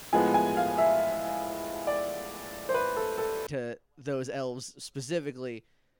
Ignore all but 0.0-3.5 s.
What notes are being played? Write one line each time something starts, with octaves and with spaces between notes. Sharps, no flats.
A2 F3 G#3 B3 G#5
G#5
F5
E5
D5
C5
B4
A4
A4